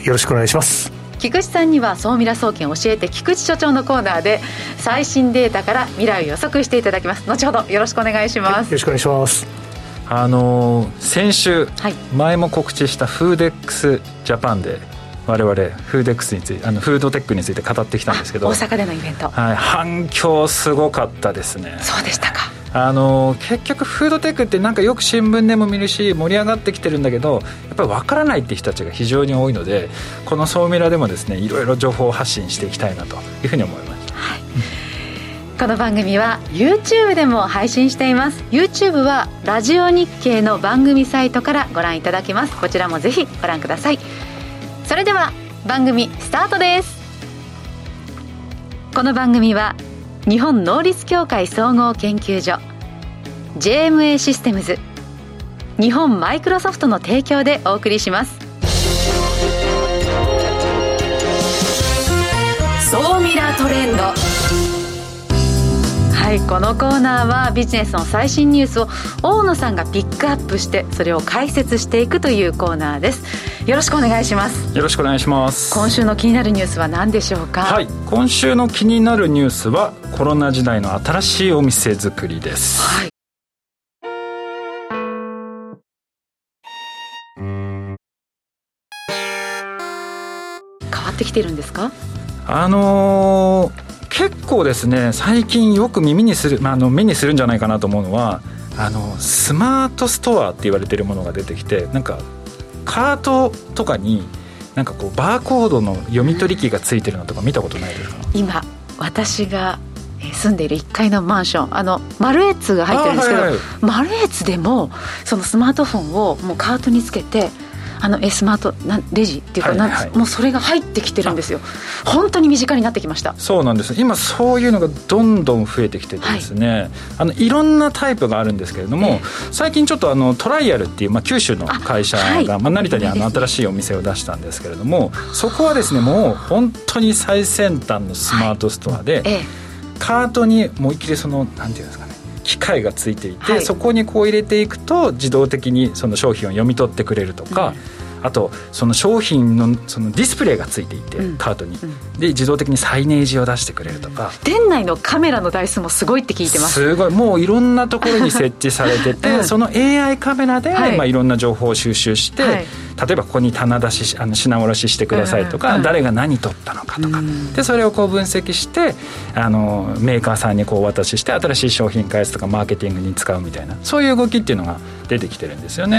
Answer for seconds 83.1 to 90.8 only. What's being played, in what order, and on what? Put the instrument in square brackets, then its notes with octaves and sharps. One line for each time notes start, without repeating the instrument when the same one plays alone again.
[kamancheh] F4 A#4
[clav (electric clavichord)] A3 B4
[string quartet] A#5
G2
[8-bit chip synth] G#5
[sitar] G3 [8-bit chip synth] A#4 G#5 C7
[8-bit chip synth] F4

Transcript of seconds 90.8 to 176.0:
変わってきてるんですか？あのー、結構ですね最近よく耳にする、まあ、あの目にするんじゃないかなと思うのはあのスマートストアって言われてるものが出てきてなんかカートとかになんかこうバーコードの読み取り機がついてるのとか見たことないですか？今私が 住んでいる1階のマンションあのマルエツが入ってるんですけど、はいはい、マルエツでも そのスマートフォンをもうカートにつけてあのスマートなレジっていうか、はいはい、もうそれが入ってきてるんですよ。本当に身近になってきました。そうなんです。今そういうのがどんどん増えてきててですね、はい、あのいろんなタイプがあるんですけれども、えー、最近ちょっとあのトライアルっていう、まあ、九州の会社が、はい、まあ、成田にあの新しいお店を出したんですけれどもそこはですねもう本当に最先端のスマートストアで、えー、カートに思いっきりそのなんていうんですかね機械がついていて、はい、そこにこう入れていくと自動的にその商品を読み取ってくれるとか、うん、あとその商品のそのディスプレイがついていて、うん、カートに、うん、で自動的にサイネージを出してくれるとか。店内のカメラの台数もすごいって聞いてます。すごい。もういろんなところに設置されてて、 その AI カメラで、はい。まあ、いろんな情報を収集して、はい。例えばここに棚出しあの品卸ししてくださいとか、うん、誰が何取ったのかとか、うん、でそれをこう分析してあのメーカーさんにこうお渡しして新しい商品開発とかマーケティングに使うみたいなそういう動きっていうのが出てきてるんですよね。